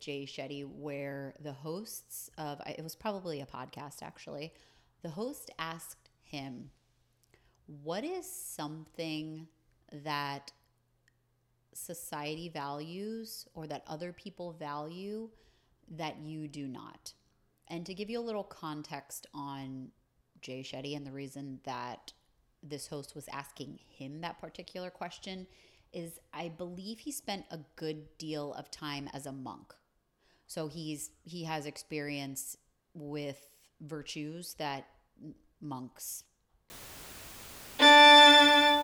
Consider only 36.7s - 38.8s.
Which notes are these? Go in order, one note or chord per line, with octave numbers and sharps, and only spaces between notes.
D4 A6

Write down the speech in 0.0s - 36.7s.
Jay Shetty where the hosts of it was probably a podcast actually. The host asked him, "What is something that society values or that other people value that you do not?" And to give you a little context on Jay Shetty and the reason that this host was asking him that particular question is I believe he spent a good deal of time as a monk. So he's he has experience with virtues that monks